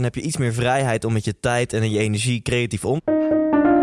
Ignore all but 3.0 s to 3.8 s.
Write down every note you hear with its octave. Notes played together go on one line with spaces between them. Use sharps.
D#4
D#4
D4
F4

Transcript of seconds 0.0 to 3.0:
Dan heb je iets meer vrijheid om met je tijd en je energie creatief om